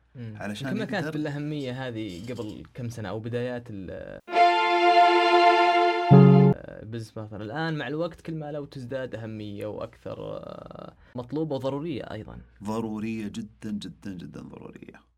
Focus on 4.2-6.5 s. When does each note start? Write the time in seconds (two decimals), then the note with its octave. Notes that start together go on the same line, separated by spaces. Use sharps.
4.31 F4 A4 F5
6.11 C#3 F#3 G#4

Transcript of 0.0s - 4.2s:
علشان يمكن ما كانت بالأهمية هذه قبل كم سنة أو بدايات ال-